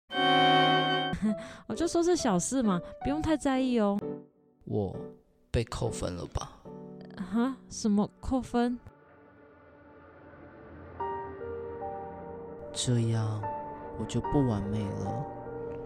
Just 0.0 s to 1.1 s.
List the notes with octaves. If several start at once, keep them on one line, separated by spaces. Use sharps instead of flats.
D#3 C4 C#4 F#4 F#5 G6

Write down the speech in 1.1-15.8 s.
我 就说是小事嘛，不用太在意哦。我被扣分了吧？啊？什么扣分？这样我就不完美了。